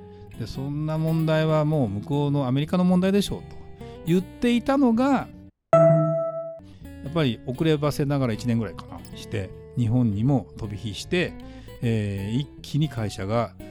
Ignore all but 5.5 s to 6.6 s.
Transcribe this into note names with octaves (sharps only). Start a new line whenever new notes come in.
D#3 E5
D#3